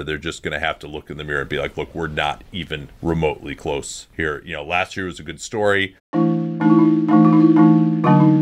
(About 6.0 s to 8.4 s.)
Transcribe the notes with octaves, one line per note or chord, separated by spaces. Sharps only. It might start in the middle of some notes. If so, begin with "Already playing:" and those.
E3 A3 D4 E4
E3 A3 D4 D#4
E4
D#4
E3 A3 D4 D#4
F4
D#4
E4
E3 A3 D4 D#4
D3 F#3 A#3 D4 F4
D#4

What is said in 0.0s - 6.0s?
they're just going to have to look in the mirror and be like, look, we're not even remotely close here. You know, last year was a good story.